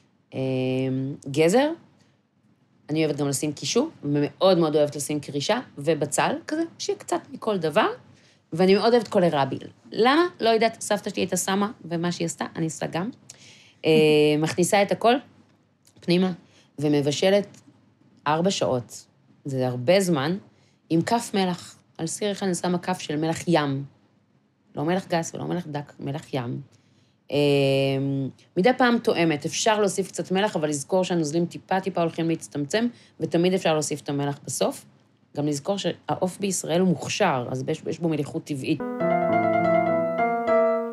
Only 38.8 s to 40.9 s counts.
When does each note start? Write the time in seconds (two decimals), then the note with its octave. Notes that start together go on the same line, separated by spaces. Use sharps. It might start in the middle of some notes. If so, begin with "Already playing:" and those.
Already playing: G#3 B3
39.00 F3 E5
39.10 F5
39.21 E5
39.29 A2 F5
39.43 E5
39.53 F5
39.59 F3 E5
39.74 F5
39.86 B3 E5
40.18 A#3 F5
40.47 A#3 E5